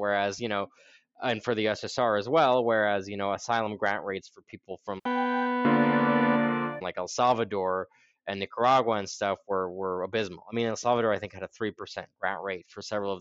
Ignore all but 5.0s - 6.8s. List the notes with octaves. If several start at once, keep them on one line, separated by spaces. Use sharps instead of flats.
B3 G5
D3 F3 A#3 D4 F4 D5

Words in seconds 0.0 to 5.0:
Whereas you know, and for the USSR as well, whereas you know asylum grant rates for people from